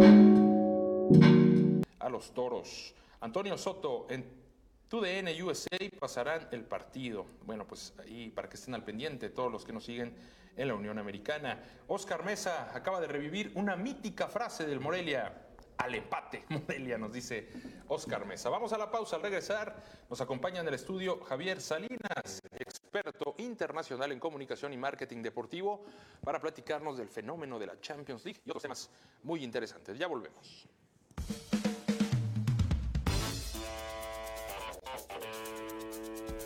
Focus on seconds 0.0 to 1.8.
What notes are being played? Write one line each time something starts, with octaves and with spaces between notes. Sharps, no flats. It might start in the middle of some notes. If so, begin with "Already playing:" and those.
Already playing: G#3 D#4 F#4 C#5
D#3 F#3 A#3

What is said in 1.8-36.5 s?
a los Toros. Antonio Soto, en TUDN USA pasarán el partido. Bueno, pues ahí para que estén al pendiente todos los que nos siguen en la Unión Americana. Oscar Mesa acaba de revivir una mítica frase del Morelia. Al empate. Morelia nos dice Oscar Mesa. Vamos a la pausa. Al regresar nos acompaña en el estudio Javier Salinas, experto internacional en comunicación y marketing deportivo, para platicarnos del fenómeno de la Champions League y otros temas muy interesantes. Ya volvemos.